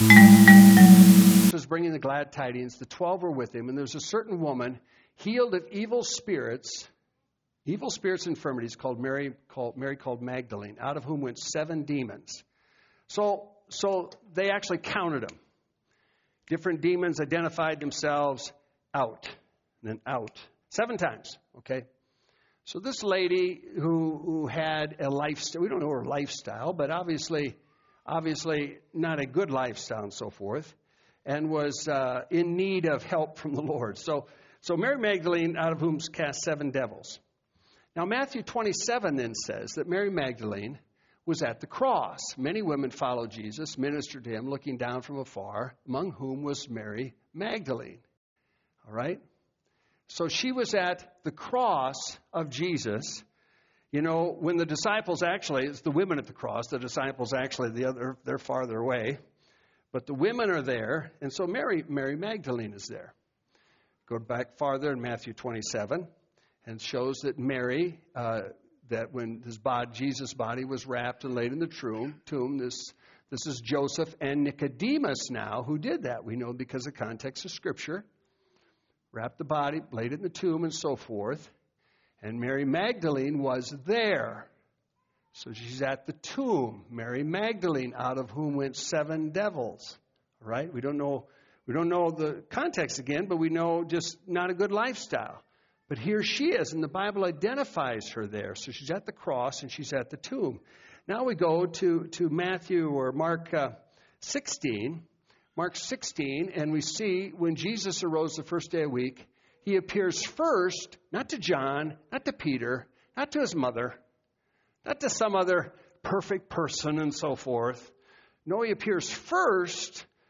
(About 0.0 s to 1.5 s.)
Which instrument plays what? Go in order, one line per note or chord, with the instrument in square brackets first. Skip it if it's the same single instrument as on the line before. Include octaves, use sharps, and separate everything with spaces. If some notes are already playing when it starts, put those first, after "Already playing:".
Already playing: [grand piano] A2
[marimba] G#3
G3
G3
F#3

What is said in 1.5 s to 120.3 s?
was bringing the glad tidings. The twelve were with him, and there's a certain woman healed of evil spirits evil spirits infirmities called Mary called Mary called Magdalene, out of whom went seven demons. So so they actually counted them. Different demons identified themselves out, and then out. Seven times, okay? So this lady who who had a lifestyle we don't know her lifestyle, but obviously obviously not a good lifestyle and so forth, and was uh, in need of help from the Lord. So so Mary Magdalene, out of whom cast seven devils. Now, Matthew 27 then says that Mary Magdalene was at the cross. Many women followed Jesus, ministered to him, looking down from afar, among whom was Mary Magdalene. All right? So she was at the cross of Jesus. You know, when the disciples actually, it's the women at the cross, the disciples actually, the other, they're farther away. But the women are there, and so Mary, Mary Magdalene is there. Go back farther in Matthew 27 and shows that Mary, uh, that when his body, Jesus' body was wrapped and laid in the tomb, this, this is Joseph and Nicodemus now who did that. We know because of context of Scripture. Wrapped the body, laid it in the tomb, and so forth. And Mary Magdalene was there. So she's at the tomb. Mary Magdalene, out of whom went seven devils. Right? We don't know we don't know the context again, but we know just not a good lifestyle. But here she is, and the Bible identifies her there. So she's at the cross and she's at the tomb. Now we go to, to Matthew or Mark uh, 16. Mark 16, and we see when Jesus arose the first day of the week, he appears first, not to John, not to Peter, not to his mother, not to some other perfect person and so forth. No, he appears first